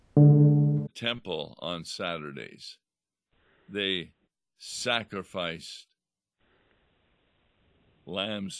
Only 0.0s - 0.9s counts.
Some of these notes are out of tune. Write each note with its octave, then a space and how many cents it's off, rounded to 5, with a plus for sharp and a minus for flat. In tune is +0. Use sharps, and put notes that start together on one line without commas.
D3 +0 G#3 +35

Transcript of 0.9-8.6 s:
temple on Saturdays? They sacrificed lambs